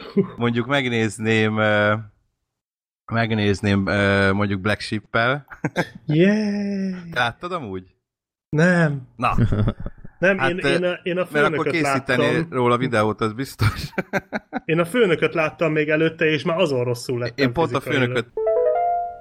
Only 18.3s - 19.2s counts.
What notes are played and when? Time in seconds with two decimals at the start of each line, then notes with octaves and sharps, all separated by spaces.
18.37 A4
18.47 E5
18.56 B4
18.66 D#5
18.75 F5